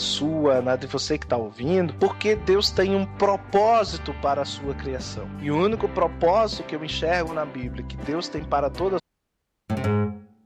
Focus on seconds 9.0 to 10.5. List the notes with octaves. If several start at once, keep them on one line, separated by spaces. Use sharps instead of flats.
A2
C3
G#2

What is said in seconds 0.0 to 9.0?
sua, na de você que está ouvindo, porque Deus tem um propósito para a sua criação. E o único propósito que eu enxergo na Bíblia que Deus tem para toda a